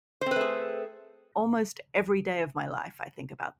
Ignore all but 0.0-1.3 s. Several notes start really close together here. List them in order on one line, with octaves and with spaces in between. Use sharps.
C5 C4 B4 A3 G#4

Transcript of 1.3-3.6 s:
almost every day of my life. I think about